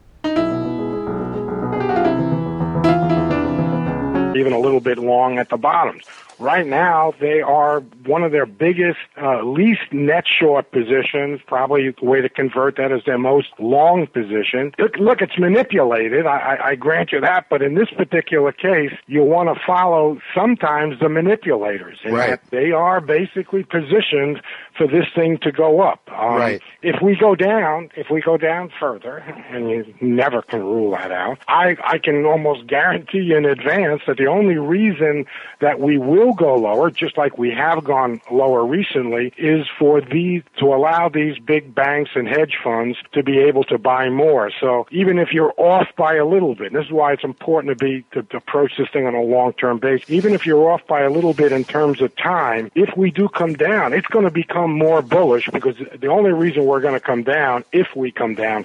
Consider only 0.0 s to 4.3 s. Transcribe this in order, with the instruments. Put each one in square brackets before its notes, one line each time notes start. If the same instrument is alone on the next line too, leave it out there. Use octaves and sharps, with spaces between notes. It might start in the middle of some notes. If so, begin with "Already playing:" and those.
[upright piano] D#4
[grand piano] B1 [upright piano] E4
[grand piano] B2
B2
G#3
G#3
B1
B2
G#3
B1
B2
[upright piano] G#4
[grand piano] B2 [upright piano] G4
[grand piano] B1 [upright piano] F#4
[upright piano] F4
[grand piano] C3 [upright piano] E4
[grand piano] E3
E3
E2
E2
E3
[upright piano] E4
[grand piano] E3 [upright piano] F4
[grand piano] E2
[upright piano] E4
[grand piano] E2
[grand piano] E3 [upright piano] D4
[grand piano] C3
E3
B3
C#2
C#3
[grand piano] F#3 [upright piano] C#4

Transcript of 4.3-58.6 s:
even a little bit long at the bottoms right now they are one of their biggest, uh, least net short positions. Probably the way to convert that is their most long position. Look, look it's manipulated. I, I, I grant you that, but in this particular case, you want to follow sometimes the manipulators. And right. They are basically positioned for this thing to go up. Um, right. If we go down, if we go down further, and you never can rule that out, I, I can almost guarantee in advance that the only reason that we will go lower, just like we have gone lower recently, is for these to allow these big banks and hedge funds to be able to buy more. So even if you're off by a little bit, this is why it's important to be to, to approach this thing on a long-term basis. Even if you're off by a little bit in terms of time, if we do come down, it's going to become become more bullish because the only reason we're going to come down, if we come down